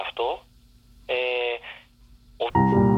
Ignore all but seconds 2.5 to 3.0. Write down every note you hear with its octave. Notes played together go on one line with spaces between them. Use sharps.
C2 A#5
A#2 G3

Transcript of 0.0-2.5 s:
αυτό, ε, ο